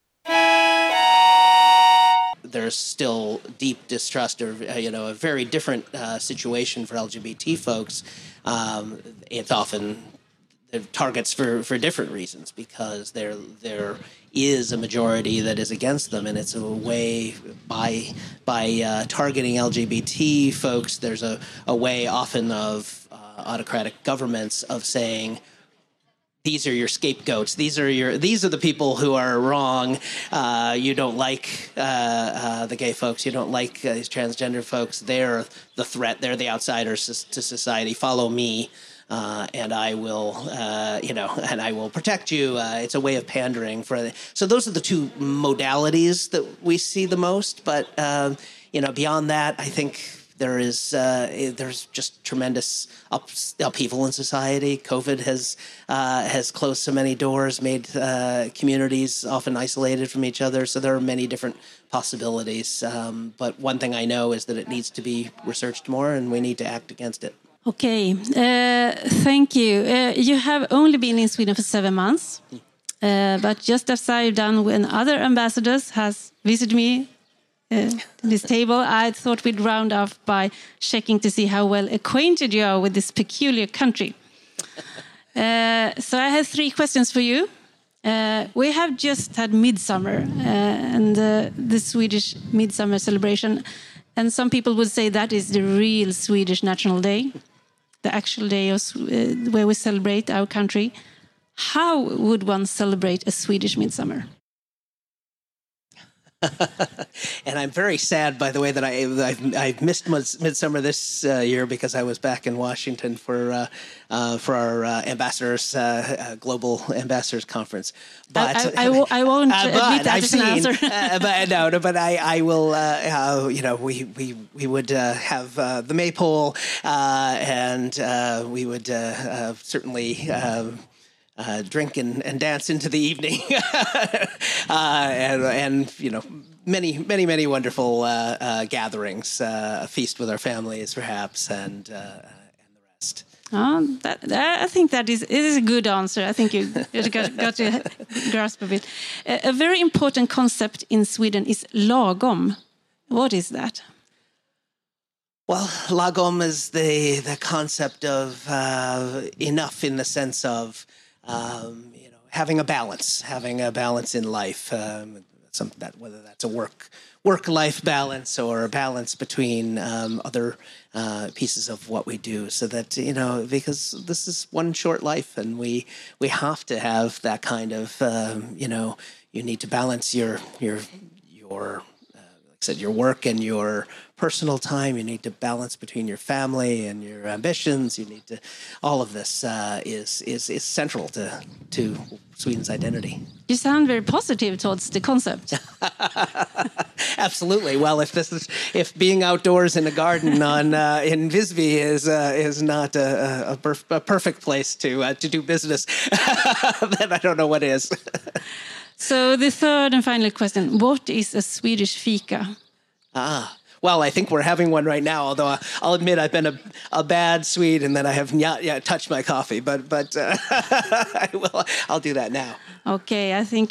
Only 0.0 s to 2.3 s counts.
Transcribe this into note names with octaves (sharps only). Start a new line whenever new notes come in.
E4 G#5
F#5 A#5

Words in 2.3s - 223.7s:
there's still deep distrust or uh, you know a very different uh, situation for LGBT folks, um, it's often targets for, for different reasons because there there is a majority that is against them, and it's a way by by uh, targeting LGBT folks. There's a, a way often of uh, autocratic governments of saying these are your scapegoats. These are your these are the people who are wrong. Uh, you don't like uh, uh, the gay folks. You don't like uh, these transgender folks. They're the threat. They're the outsiders to society. Follow me uh, and I will, uh, you know, and I will protect you. Uh, it's a way of pandering for. So those are the two modalities that we see the most. But um, you know, beyond that, I think there is uh, there's just tremendous ups, upheaval in society. COVID has uh, has closed so many doors, made uh, communities often isolated from each other. So there are many different possibilities. Um, but one thing I know is that it needs to be researched more, and we need to act against it. Okay, uh, thank you. Uh, you have only been in Sweden for seven months, uh, but just as I've done when other ambassadors has visited me uh, this table, I thought we'd round off by checking to see how well acquainted you are with this peculiar country. Uh, so I have three questions for you. Uh, we have just had Midsummer and the Swedish Midsummer celebration, and some people would say that is the real Swedish National Day the actual day of, uh, where we celebrate our country. How would one celebrate a Swedish midsummer? and I'm very sad, by the way, that I, have I've missed Midsummer this uh, year because I was back in Washington for uh, uh, for our uh, ambassadors uh, uh, global ambassadors conference. But I, I, I, I won't admit that I've seen, an but no, no, but I, I will. you know, we we we would have the maypole, and we would certainly. Uh, drink and, and, dance into the evening, uh, and, and, you know many many many wonderful uh, uh gatherings, uh, a feast with our families perhaps, and uh, and the rest. Oh, that, that, I think that is it is a good answer. I think you got, got to grasp of it. A, a very important concept in Sweden is lagom. What is that? Well, lagom is the the concept of enough in the sense of um, you know, having a balance, having a balance in life. Um, some that whether that's a work work life balance or a balance between um, other uh, pieces of what we do, so that you know because this is one short life, and we we have to have that kind of um, you know you need to balance your your your like said your work and your personal time. You need to balance between your family and your ambitions. You need to all of this uh, is is is central to to Sweden's identity. You sound very positive towards the concept. Absolutely. Well, if this is if being outdoors in a garden on uh, in Visby is uh, is not a, a, perf a, perfect place to uh, to do business, then I don't know what is. So the third and final question: What is a Swedish fika? Ah. Well, I think we're having one right now. Although I'll admit I've been a, a bad Swede and that I have not yet touched my coffee, but but uh, I will. I'll do that now. Okay, I think